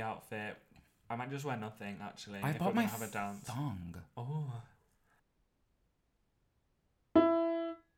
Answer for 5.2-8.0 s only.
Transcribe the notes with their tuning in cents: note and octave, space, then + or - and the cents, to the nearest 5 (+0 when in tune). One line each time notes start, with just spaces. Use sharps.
E4 +15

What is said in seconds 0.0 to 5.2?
outfit. I might just wear nothing actually. I if bought we're my have a dance. thong. Oh,